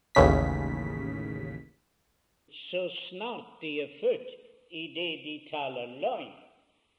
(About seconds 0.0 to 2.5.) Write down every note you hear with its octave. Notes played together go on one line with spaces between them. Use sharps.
A1 D#2 C#3 B6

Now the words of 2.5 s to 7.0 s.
så snart de er født, idet de taler løgn.